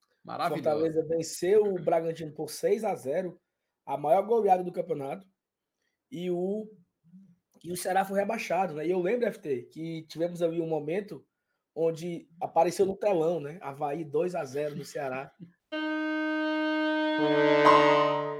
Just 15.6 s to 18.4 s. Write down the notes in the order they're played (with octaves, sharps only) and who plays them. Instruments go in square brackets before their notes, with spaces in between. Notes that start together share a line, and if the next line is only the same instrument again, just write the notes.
[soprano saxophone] D#4
[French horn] D3
[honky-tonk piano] D#5 A#5 C6